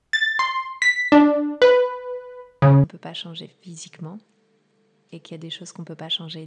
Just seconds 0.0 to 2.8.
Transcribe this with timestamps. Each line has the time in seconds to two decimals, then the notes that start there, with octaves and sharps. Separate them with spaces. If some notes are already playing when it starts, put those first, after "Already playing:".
0.13 A6
0.39 C6
0.82 B6
1.12 D4
1.62 B4
2.62 C#3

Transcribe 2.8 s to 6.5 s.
ne peut pas changer physiquement et qu'il y a des choses qu'on ne peut pas changer